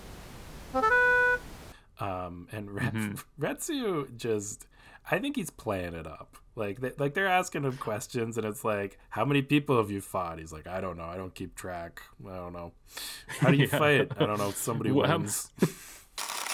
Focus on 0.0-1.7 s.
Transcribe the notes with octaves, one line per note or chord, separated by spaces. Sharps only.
C4
A4
B4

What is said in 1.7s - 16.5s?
Um, and Ret- Mm-hmm. Retsu just, I think he's playing it up. Like they, like they're asking him questions and it's like, how many people have you fought? He's like, I don't know. I don't keep track. I don't know. How do you Yeah. fight? I don't know. Somebody wins.